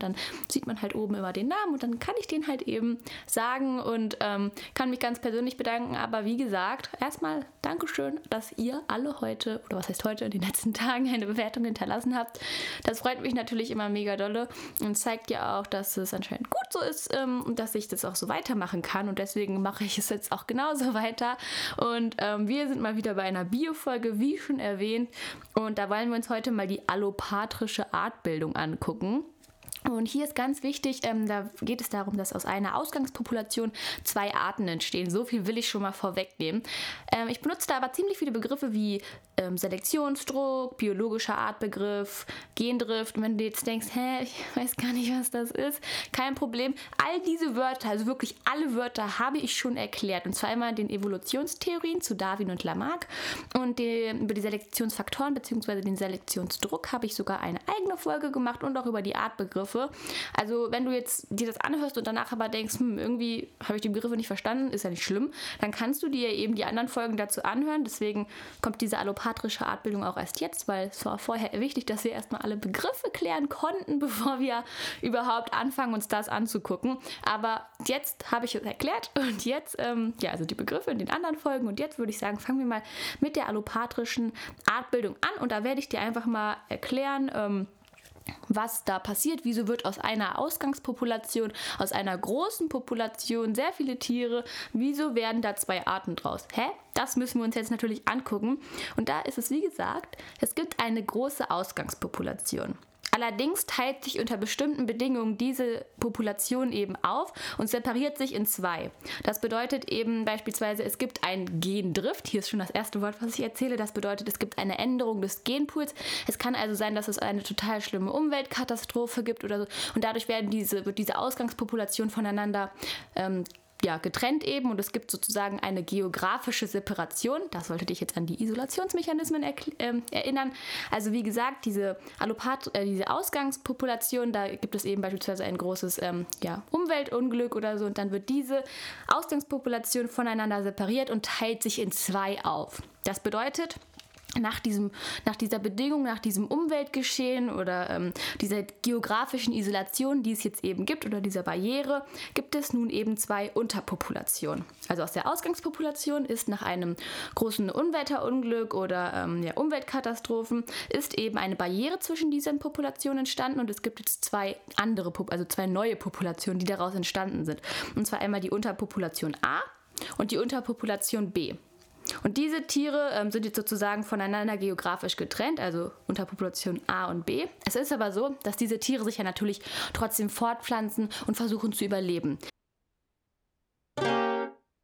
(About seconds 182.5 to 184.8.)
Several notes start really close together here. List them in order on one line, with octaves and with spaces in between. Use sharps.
D4 G4 A#3 C#4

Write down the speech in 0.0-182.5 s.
dann sieht man halt oben immer den Namen und dann kann ich den halt eben sagen und ähm, kann mich ganz persönlich bedanken. Aber wie gesagt, erstmal Dankeschön, dass ihr alle heute, oder was heißt heute, in den letzten Tagen eine Bewertung hinterlassen habt. Das freut mich natürlich immer mega dolle und zeigt ja auch, dass es anscheinend gut so ist ähm, und dass ich das auch so weitermachen kann. Und deswegen mache ich es jetzt auch genauso weiter. Und ähm, wir sind mal wieder bei einer Bio-Folge, wie schon erwähnt. Und da wollen wir uns heute mal die allopatrische Artbildung angucken. Und hier ist ganz wichtig, ähm, da geht es darum, dass aus einer Ausgangspopulation zwei Arten entstehen. So viel will ich schon mal vorwegnehmen. Ähm, ich benutze da aber ziemlich viele Begriffe wie ähm, Selektionsdruck, biologischer Artbegriff, Gendrift. Und wenn du jetzt denkst, hä, ich weiß gar nicht, was das ist, kein Problem. All diese Wörter, also wirklich alle Wörter, habe ich schon erklärt. Und zwar einmal den Evolutionstheorien zu Darwin und Lamarck und den, über die Selektionsfaktoren bzw. den Selektionsdruck habe ich sogar eine eigene Folge gemacht und auch über die Artbegriffe. Also wenn du jetzt dir das anhörst und danach aber denkst, hm, irgendwie habe ich die Begriffe nicht verstanden, ist ja nicht schlimm, dann kannst du dir eben die anderen Folgen dazu anhören. Deswegen kommt diese psychiatrische Artbildung auch erst jetzt, weil es war vorher wichtig, dass wir erstmal alle Begriffe klären konnten, bevor wir überhaupt anfangen, uns das anzugucken. Aber jetzt habe ich es erklärt und jetzt, ähm, ja, also die Begriffe in den anderen Folgen und jetzt würde ich sagen, fangen wir mal mit der allopatrischen Artbildung an und da werde ich dir einfach mal erklären, ähm, was da passiert. Wieso wird aus einer Ausgangspopulation, aus einer großen Population sehr viele Tiere, wieso werden da zwei Arten draus? Hä? Das müssen wir uns jetzt natürlich angucken. Und da ist es, wie gesagt, es gibt eine große Ausgangspopulation. Allerdings teilt sich unter bestimmten Bedingungen diese Population eben auf und separiert sich in zwei. Das bedeutet eben beispielsweise, es gibt ein Gendrift. Hier ist schon das erste Wort, was ich erzähle. Das bedeutet, es gibt eine Änderung des Genpools. Es kann also sein, dass es eine total schlimme Umweltkatastrophe gibt oder so. Und dadurch werden diese, wird diese Ausgangspopulation voneinander ähm, ja, getrennt eben und es gibt sozusagen eine geografische Separation. Das sollte dich jetzt an die Isolationsmechanismen äh, erinnern. Also wie gesagt, diese, Allopath äh, diese Ausgangspopulation, da gibt es eben beispielsweise ein großes ähm, ja, Umweltunglück oder so und dann wird diese Ausgangspopulation voneinander separiert und teilt sich in zwei auf. Das bedeutet, nach, diesem, nach dieser Bedingung, nach diesem Umweltgeschehen oder ähm, dieser geografischen Isolation, die es jetzt eben gibt, oder dieser Barriere, gibt es nun eben zwei Unterpopulationen. Also aus der Ausgangspopulation ist nach einem großen Unwetterunglück oder ähm, ja, Umweltkatastrophen ist eben eine Barriere zwischen diesen Populationen entstanden und es gibt jetzt zwei andere, also zwei neue Populationen, die daraus entstanden sind. Und zwar einmal die Unterpopulation A und die Unterpopulation B. Und diese Tiere ähm, sind jetzt sozusagen voneinander geografisch getrennt, also unter Population A und B. Es ist aber so, dass diese Tiere sich ja natürlich trotzdem fortpflanzen und versuchen zu überleben.